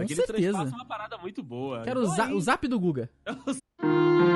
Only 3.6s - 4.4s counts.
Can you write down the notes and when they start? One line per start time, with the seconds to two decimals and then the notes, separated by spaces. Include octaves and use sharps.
3.82 D#3 F4
4.19 F3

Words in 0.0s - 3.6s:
Com que certeza. ele uma parada muito boa. Quero então, o, o zap do Guga.